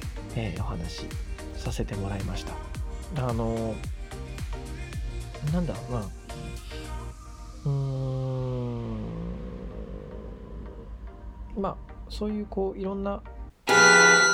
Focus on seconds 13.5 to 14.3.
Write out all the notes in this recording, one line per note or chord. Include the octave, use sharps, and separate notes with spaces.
F2 G4 G#4 B4 F5 F6 B6